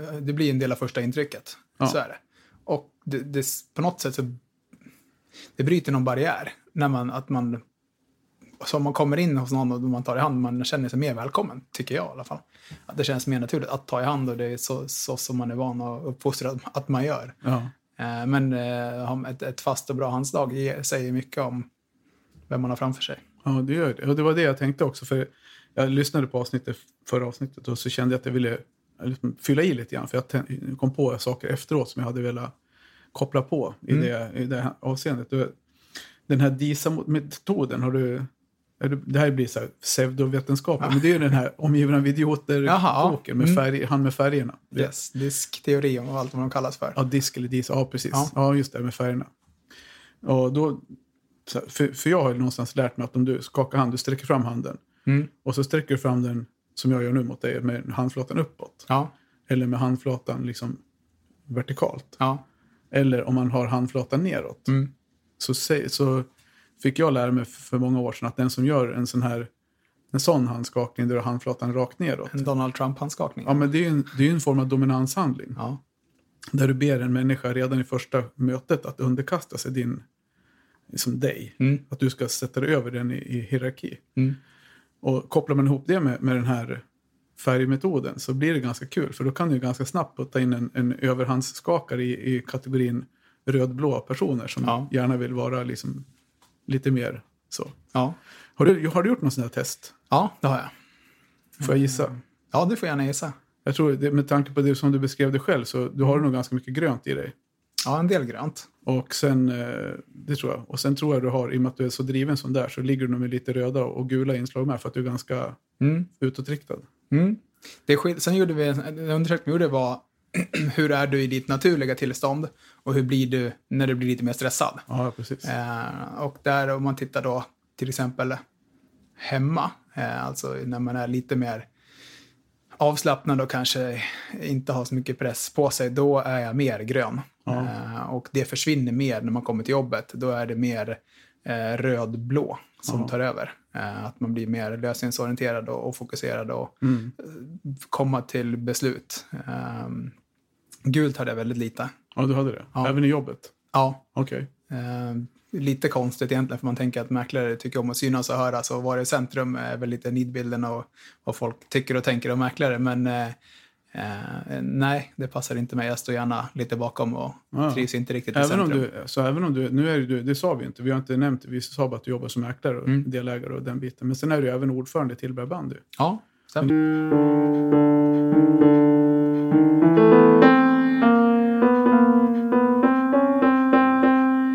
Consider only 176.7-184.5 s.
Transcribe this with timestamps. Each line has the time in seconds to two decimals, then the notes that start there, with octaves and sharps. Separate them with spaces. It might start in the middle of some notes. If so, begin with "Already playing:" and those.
Already playing: D#3
177.11 D3
177.72 D3
178.32 D#3
178.61 D3
179.51 D#3
179.82 E3
179.97 A3
180.12 B3
180.42 C4
181.02 A#3
181.62 B3
181.86 B3
181.92 A#3
182.52 B3
182.83 C4
183.13 C#4
183.42 C4
183.73 C4
184.03 C4